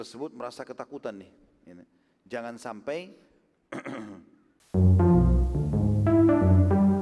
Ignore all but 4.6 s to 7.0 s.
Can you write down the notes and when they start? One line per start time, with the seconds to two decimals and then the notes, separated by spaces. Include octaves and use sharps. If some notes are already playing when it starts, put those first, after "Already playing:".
4.74 F#2
5.00 F3
5.14 B1
5.55 D2
5.73 G#2
6.07 E4
6.29 D4
6.41 F#2
6.71 G3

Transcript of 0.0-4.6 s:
tersebut merasa ketakutan nih. Jangan sampai